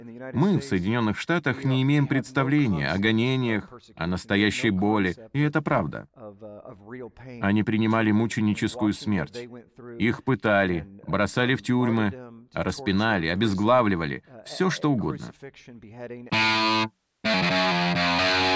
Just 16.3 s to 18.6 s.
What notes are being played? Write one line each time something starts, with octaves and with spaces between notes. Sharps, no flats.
A2
A2
F#2
F2
F#2
F2
F2
F#2